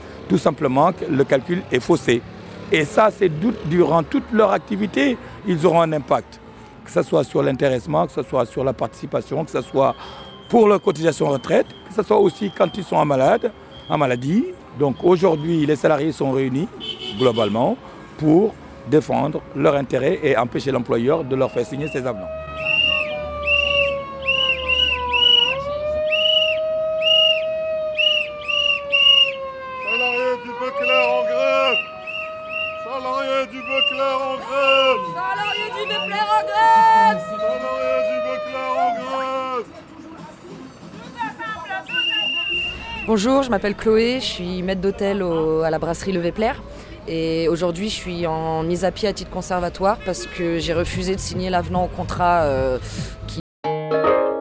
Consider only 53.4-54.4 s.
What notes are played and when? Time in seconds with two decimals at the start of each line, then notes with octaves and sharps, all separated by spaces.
53.64 D#3 G#5
53.91 C#4 A#4 D#5 G#5
54.04 E4 G#4 C5 D5 D#6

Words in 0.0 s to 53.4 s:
Tout simplement, le calcul est faussé. Et ça, c'est durant toute leur activité, ils auront un impact. Que ce soit sur l'intéressement, que ce soit sur la participation, que ce soit pour leur cotisation retraite, que ce soit aussi quand ils sont en malade, en maladie. Donc aujourd'hui, les salariés sont réunis globalement pour défendre leur intérêt et empêcher l'employeur de leur faire signer ces avenants. Bonjour, je m'appelle Chloé, je suis maître d'hôtel à la brasserie Le Vepler. Et aujourd'hui, je suis en mise à pied à titre conservatoire parce que j'ai refusé de signer l'avenant au contrat euh, qui